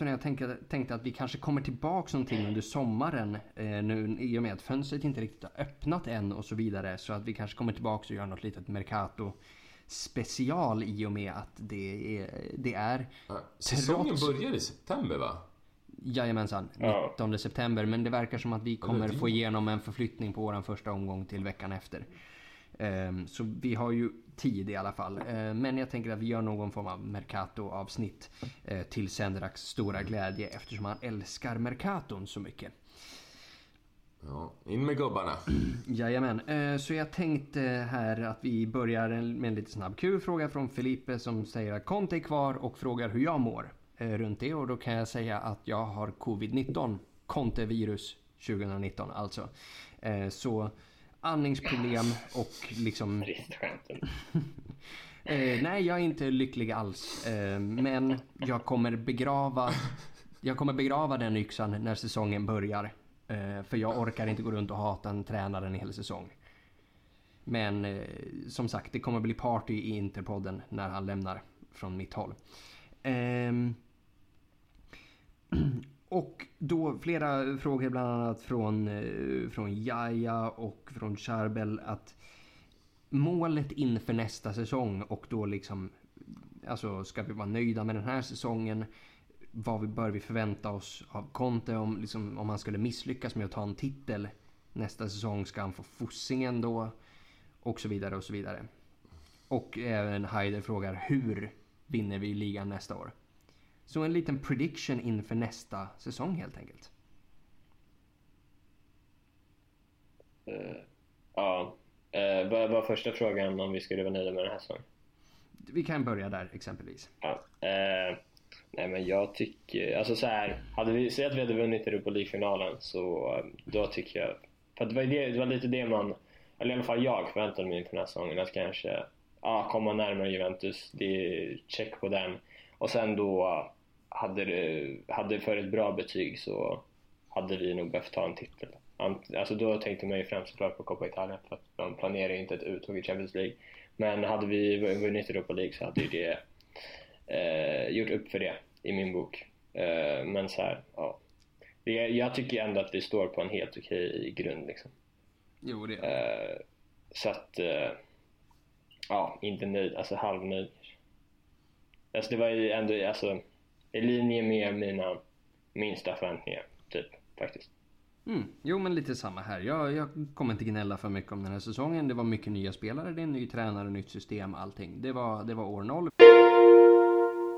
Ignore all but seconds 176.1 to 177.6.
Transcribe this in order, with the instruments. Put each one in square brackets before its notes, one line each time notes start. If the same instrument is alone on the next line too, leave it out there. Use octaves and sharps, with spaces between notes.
[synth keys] F4 A#4